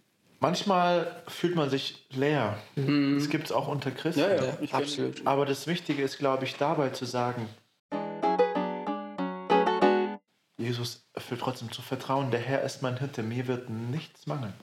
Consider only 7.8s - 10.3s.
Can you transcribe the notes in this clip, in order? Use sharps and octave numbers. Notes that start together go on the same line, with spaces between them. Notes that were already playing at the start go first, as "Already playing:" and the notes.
E3 G#3 D4
F#3 A3 C#4 E4 G#4
G#4 B4
F#3 B3 D4
G#3 D4
F#3 C#4
F#3 A3 C#4 G#4 B4
F#4 A4
G#3 B3 D4 F#4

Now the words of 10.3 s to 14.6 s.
Jesus erfüllt trotzdem zu vertrauen. Der Herr ist mein Hirte, mir wird nichts mangeln.